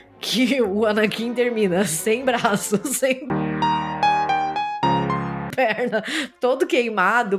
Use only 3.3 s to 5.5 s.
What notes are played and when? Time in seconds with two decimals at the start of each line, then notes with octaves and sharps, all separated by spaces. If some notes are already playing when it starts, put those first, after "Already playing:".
Already playing: D#2 D#3 G3
3.62 A#5
4.03 G#5
4.29 G5
4.56 G#5
4.83 C#2 C#3 F3 A#5
5.10 C6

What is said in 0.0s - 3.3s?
Que o Anakin termina sem braço, sem